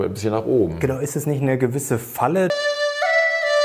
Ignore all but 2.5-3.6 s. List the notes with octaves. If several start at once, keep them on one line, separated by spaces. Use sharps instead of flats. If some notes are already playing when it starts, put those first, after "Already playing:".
Already playing: D5
F#5
E5
D5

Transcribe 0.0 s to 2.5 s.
ein bisschen nach oben. Genau, ist es nicht eine gewisse Falle?